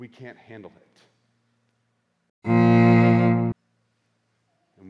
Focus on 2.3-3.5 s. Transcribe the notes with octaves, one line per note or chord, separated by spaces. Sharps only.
A#2 F3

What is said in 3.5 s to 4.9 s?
and